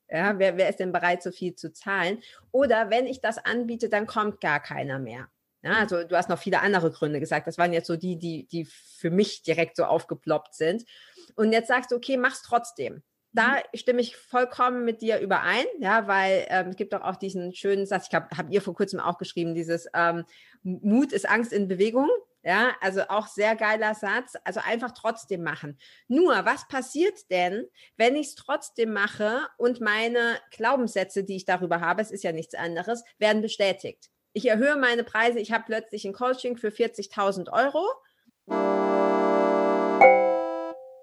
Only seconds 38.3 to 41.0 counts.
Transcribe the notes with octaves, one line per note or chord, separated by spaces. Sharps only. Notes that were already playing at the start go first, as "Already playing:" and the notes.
G3 A#3 D4 E4
E4 C5 F#5 G5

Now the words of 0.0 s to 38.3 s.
Ja, wer, wer ist denn bereit, so viel zu zahlen? Oder wenn ich das anbiete, dann kommt gar keiner mehr. Ja, also du hast noch viele andere Gründe gesagt. Das waren jetzt so die, die, die für mich direkt so aufgeploppt sind. Und jetzt sagst du, okay, mach's trotzdem. Da mhm. stimme ich vollkommen mit dir überein, ja, weil ähm, es gibt doch auch diesen schönen Satz, ich habe hab ihr vor kurzem auch geschrieben, dieses ähm, Mut ist Angst in Bewegung. Ja, also auch sehr geiler Satz. Also einfach trotzdem machen. Nur, was passiert denn, wenn ich es trotzdem mache und meine Glaubenssätze, die ich darüber habe, es ist ja nichts anderes, werden bestätigt? Ich erhöhe meine Preise, ich habe plötzlich ein Coaching für 40.000 Euro